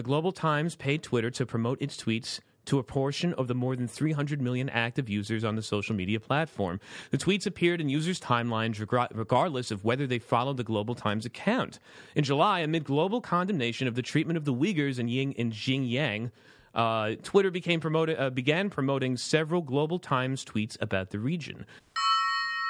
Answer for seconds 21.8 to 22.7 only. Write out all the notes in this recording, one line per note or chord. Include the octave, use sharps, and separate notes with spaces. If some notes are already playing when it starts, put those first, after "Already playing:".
C#6 E6 A#6